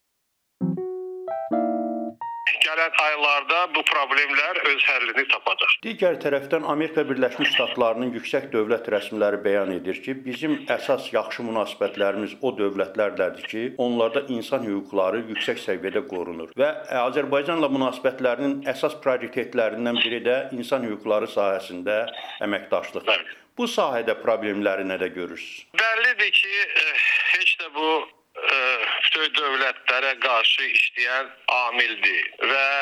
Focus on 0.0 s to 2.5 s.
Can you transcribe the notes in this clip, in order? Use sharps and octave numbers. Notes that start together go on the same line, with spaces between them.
E3 F#3 C4
F#4
E5 G5
A#3 D#4 E4 D5 E5 F5
A#5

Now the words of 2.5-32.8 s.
gələn aylarda bu problemlər öz həllini tapacaq. Digər tərəfdən Amerika Birləşmiş Ştatlarının yüksək dövlət rəsmiləri bəyan edir ki, bizim əsas yaxşı münasibətlərimiz o dövlətlərlədir ki, onlarda insan hüquqları yüksək səviyyədə qorunur və Azərbaycanla münasibətlərinin əsas prioritetlərindən biri də insan hüquqları sahəsində əməkdaşlıqdır. Bu sahədə problemləri nədə görürsüz? Bəllidir ki, e, heç də bu bütün dövlətlərə qarşı işləyən amildir və